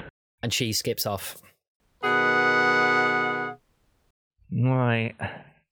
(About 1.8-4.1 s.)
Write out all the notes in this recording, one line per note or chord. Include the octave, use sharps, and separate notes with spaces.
B2 D#3 G#4 B4 F#5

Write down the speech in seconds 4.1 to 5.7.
right.